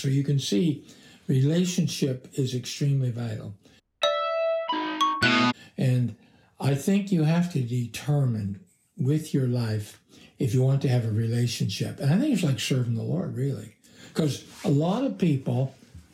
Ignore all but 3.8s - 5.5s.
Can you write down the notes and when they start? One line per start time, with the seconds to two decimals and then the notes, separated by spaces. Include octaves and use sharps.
4.03 D5 E5
4.69 D#4 B5
5.01 C#6
5.23 B2 A3 E4 F#6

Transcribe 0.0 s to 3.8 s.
So you can see relationship is extremely vital.